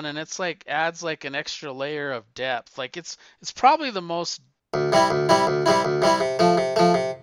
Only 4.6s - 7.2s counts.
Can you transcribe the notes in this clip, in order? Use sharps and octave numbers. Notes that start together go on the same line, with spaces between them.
D2
C3 G3 C4 E4
D2
C3 G3 C4 E4
D2
C3 G3 C4 E4
D2
C3 G3 C4 E4
C3
F3 A3
C3
F3 A3
C3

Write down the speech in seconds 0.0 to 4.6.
and it's like adds like an extra layer of depth. Like it's it's probably the most